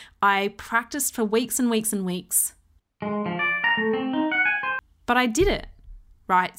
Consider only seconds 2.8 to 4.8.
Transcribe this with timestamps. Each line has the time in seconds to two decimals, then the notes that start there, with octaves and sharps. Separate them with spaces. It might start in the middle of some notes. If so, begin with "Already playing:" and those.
3.02 G#3
3.26 F3
3.39 D5
3.64 A#5
3.77 A3
3.93 C4
4.13 D#4
4.32 F#5
4.45 G#5
4.63 C5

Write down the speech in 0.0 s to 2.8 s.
I practiced for weeks and weeks and weeks,